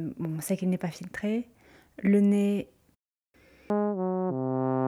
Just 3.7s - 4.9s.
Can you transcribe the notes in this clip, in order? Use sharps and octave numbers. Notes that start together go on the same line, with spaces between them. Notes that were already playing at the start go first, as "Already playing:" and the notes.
Already playing: G#3
F#3
C3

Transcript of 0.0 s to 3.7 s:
on sait qu'il n'est pas filtré. Le nez,